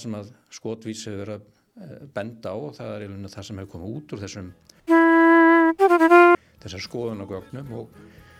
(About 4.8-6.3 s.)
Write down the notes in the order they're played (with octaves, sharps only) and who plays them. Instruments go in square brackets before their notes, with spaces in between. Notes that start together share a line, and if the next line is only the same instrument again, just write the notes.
[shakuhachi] E4
G4
F4
E4
F4